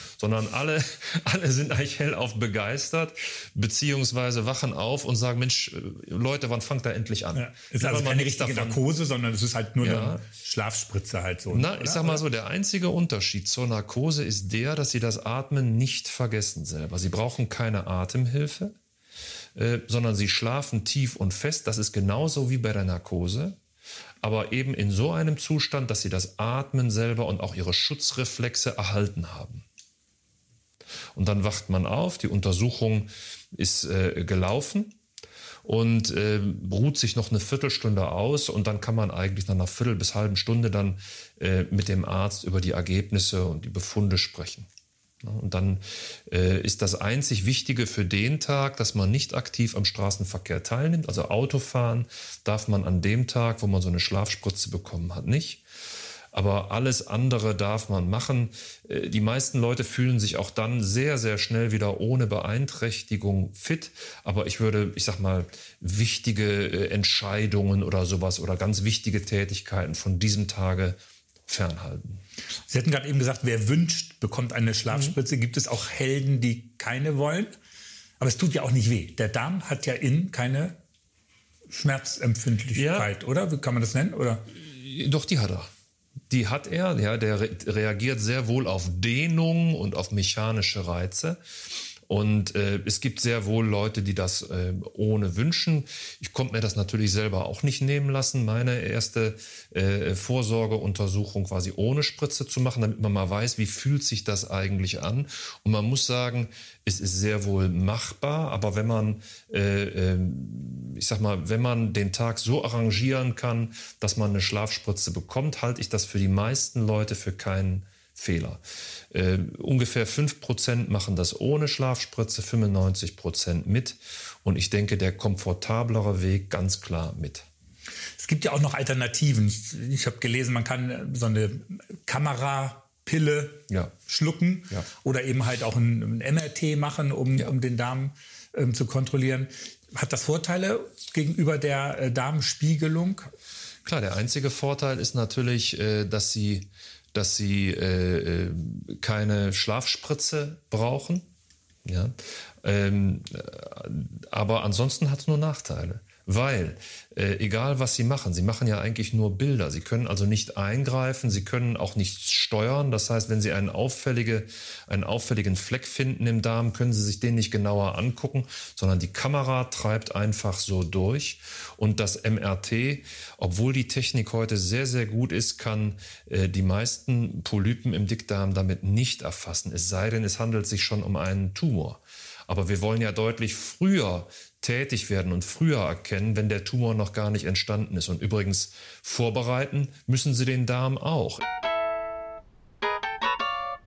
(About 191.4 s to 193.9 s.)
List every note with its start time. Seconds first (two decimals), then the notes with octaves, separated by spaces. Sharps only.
191.41 A#4 F#5
191.63 E4 A4 E5
192.82 G#4 A#4 B4 D#5
193.03 A4 G5
193.21 A4 B4 C#5 A#5
193.39 C#5 D5 F5